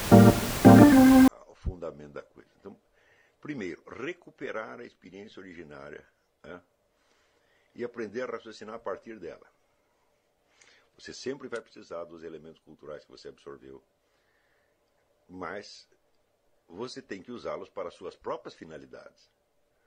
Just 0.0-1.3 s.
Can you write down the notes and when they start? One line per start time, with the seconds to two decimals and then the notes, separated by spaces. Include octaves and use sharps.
0.11 A2 G3 A#3
0.65 A2 G3 A#3 C4
0.79 D4
0.92 C4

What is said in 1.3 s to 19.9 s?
ao fundamento da coisa. Então, primeiro, recuperar a experiência originária né? e aprender a raciocinar a partir dela. Você sempre vai precisar dos elementos culturais que você absorveu, mas você tem que usá-los para suas próprias finalidades.